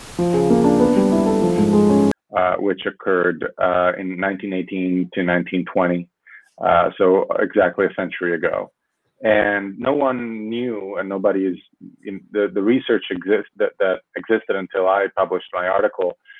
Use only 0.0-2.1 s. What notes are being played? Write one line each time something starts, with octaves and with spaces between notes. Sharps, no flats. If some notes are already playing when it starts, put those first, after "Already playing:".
F3
C#3
A#3
D4
B3
G3
E4
A4
F3
G#2
G#3
C#4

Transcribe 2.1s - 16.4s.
uh, which occurred uh, in 1918 to 1920, uh, so exactly a century ago. And no one knew, and nobody is in the, the research exist that, that existed until I published my article